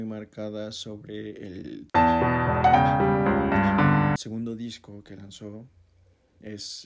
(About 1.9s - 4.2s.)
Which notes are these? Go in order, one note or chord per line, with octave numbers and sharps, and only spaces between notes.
E2 A5
B2
E1
F#5
C#3 G5
G3
C#2
G2
D3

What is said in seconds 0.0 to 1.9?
marcada sobre el